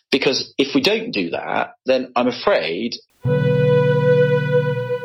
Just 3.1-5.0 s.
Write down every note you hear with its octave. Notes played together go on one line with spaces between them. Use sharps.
B2 D3 F#3 B4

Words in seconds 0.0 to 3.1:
Because if we don't do that, then I'm afraid